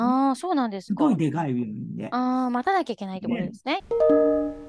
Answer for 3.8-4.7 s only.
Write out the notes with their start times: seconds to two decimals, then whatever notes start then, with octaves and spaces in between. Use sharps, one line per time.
3.91 A#4
4.00 D#5
4.10 D4